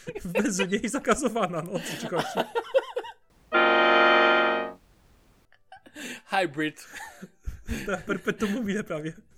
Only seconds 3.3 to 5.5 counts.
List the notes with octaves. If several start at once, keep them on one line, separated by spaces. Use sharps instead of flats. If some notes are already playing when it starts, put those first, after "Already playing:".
F#2 A#3 C4 F4 D5 D#5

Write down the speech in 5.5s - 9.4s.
Hybrid. Ta perpetuum mobile prawie.